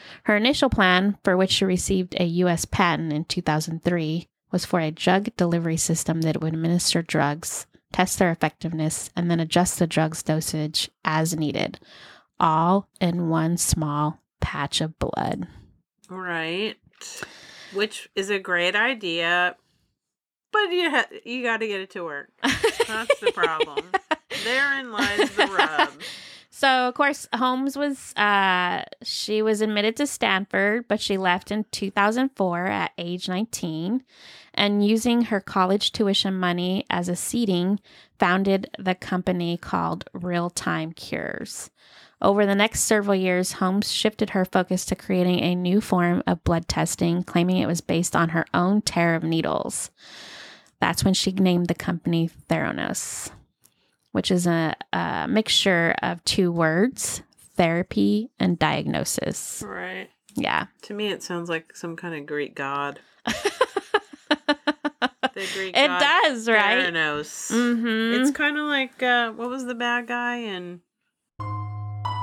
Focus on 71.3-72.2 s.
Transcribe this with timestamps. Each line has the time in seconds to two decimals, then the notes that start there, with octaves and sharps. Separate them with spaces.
71.39 G#2 C6
72.05 B5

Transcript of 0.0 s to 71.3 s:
Her initial plan, for which she received a U.S. patent in 2003, was for a drug delivery system that would administer drugs, test their effectiveness, and then adjust the drug's dosage as needed all in one small patch of blood. Right. Which is a great idea, but you ha- you got to get it to work. That's the problem. Therein lies the rub. So, of course, Holmes was, uh, she was admitted to Stanford, but she left in 2004 at age 19 and using her college tuition money as a seeding, founded the company called Real Time Cures. Over the next several years, Holmes shifted her focus to creating a new form of blood testing, claiming it was based on her own tear of needles. That's when she named the company Theranos, which is a, a mixture of two words therapy and diagnosis. Right. Yeah. To me, it sounds like some kind of Greek god. the Greek It does, right? Theranos. Mm-hmm. It's kind of like uh, what was the bad guy in